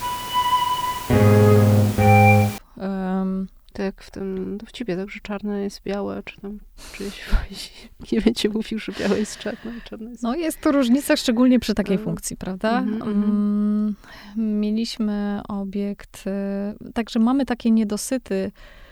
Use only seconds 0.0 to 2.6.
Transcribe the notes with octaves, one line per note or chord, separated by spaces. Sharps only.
B5
G#2 B2 G#4
G#2 G5